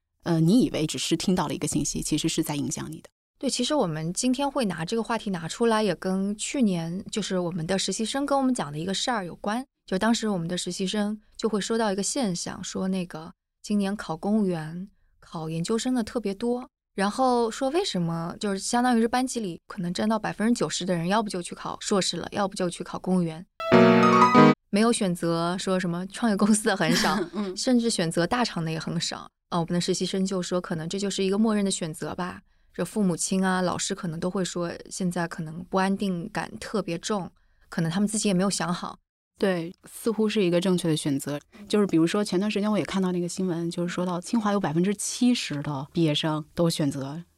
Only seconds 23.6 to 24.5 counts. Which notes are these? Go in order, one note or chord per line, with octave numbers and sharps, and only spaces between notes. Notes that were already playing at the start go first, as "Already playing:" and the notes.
Already playing: E5
B2 F#3 A#3
D#6
C#6
B5 D#6
D#3 G#3 B3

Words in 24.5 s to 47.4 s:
没有选择说什么创业公司的很少， 嗯，甚至选择大厂的也很少。啊，我们的实习生就说，可能这就是一个默认的选择吧。这父母亲啊、老师可能都会说，现在可能不安定感特别重，可能他们自己也没有想好。对，似乎是一个正确的选择。就是比如说前段时间我也看到那个新闻，就是说到清华有百分之七十的毕业生都选择